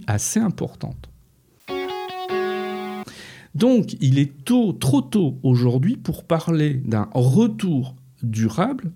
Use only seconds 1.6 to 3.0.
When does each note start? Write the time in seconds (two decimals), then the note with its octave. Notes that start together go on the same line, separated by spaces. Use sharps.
1.69 C#4 F#4
1.90 G#4
2.10 F#4
2.30 G#3 F#4